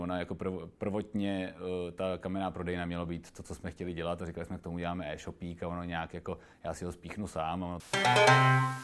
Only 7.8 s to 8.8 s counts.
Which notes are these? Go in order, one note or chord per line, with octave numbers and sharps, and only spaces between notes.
G3
B2
G#3
C3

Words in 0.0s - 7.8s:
Ona jako prvotně uh, ta kamenná prodejna měla být to, co jsme chtěli dělat a říkali jsme, k tomu děláme e-shopík a ono nějak jako, já si ho spíchnu sám a ono